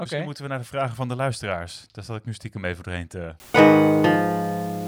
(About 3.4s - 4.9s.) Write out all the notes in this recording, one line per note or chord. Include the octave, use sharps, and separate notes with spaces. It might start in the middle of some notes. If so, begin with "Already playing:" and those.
G#2 D#3 B4 F#5
F3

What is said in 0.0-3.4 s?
Misschien moeten we naar de vragen van de luisteraars. Daar zat ik nu stiekem even doorheen te...